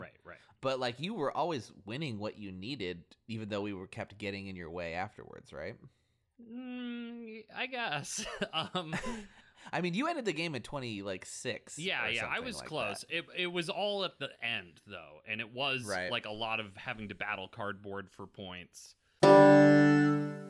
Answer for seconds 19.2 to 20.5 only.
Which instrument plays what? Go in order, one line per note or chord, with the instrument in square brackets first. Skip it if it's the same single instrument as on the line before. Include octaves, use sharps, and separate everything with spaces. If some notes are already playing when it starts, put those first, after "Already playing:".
[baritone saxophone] D3 [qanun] G3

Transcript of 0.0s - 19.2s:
right, right. But like you were always winning what you needed, even though we were kept getting in your way afterwards, right? Mm, I guess. um, I mean, you ended the game at twenty like six. yeah, yeah, I was like close. that. It it was all at the end though, and it was Right. like a lot of having to battle cardboard for points.